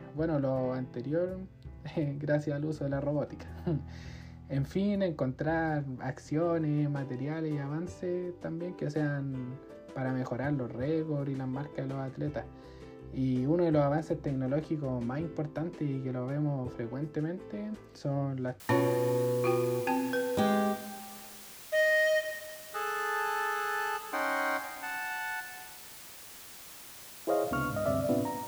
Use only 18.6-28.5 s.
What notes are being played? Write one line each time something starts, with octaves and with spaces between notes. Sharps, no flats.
B2 C#4 F4 C#5
F4 F#4 G5
C4 G5 A5
B4
G#3 G4
D#5
G#4 A4 A5 F#6
C#4 D#4 F#5 G5 C6
F#5 A5
E4 G#4 C5 C#5 D#5 F5
C#2 C3 B3 D4 C#6 F6
G#2 D#5
D2 G2 C3 C4 D5 E5
A2 C3 B3 C4 D4 F4
A#5